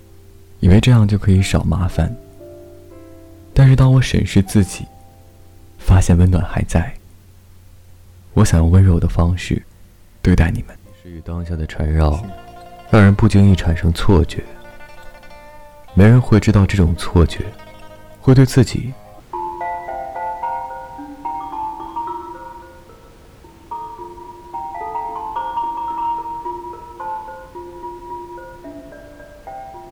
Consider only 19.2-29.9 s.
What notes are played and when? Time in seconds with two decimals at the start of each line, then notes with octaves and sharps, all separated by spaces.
19.33 F4 A5 C6
19.61 C5 F5 A5
19.88 C5 E5 G5
20.15 C5 F5 A5
20.43 C5 G5 A#5
20.70 C5
20.98 D4
21.25 E4 G5 A#5
21.41 D6
21.52 E4 A5 C6
21.80 E4 D6
21.88 C6
21.96 A#5 D6
22.07 F4 C6 E6
22.35 C5
22.62 C5
22.89 A#4
23.16 A#4
23.44 E4
23.71 A4 A#5 D6
23.99 F4
24.26 F4
24.54 E4 G5 A#5
24.74 F5 A5
24.81 A4
24.95 G5 A#5
25.09 E4
25.16 A5 C6
25.36 C5 A#5 D6
25.56 A#5 D6
25.63 E4
25.77 A#5 D6
25.88 E4 E6
25.98 A#5 D6
26.18 A#4
26.45 F4
26.73 A#4
27.00 C5 A5 C6
27.28 C5
27.55 F4
27.83 F4
28.10 F4
28.38 C5
28.64 D4 E5
28.92 A#4 D5
29.19 A#4 D5
29.47 C5 E5 G5
29.74 F4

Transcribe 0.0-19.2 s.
以为这样就可以少麻烦，但是当我审视自己，发现温暖还在。我想用温柔的方式对待你们。是与当下的缠绕，让人不经意产生错觉。没人会知道这种错觉会对自己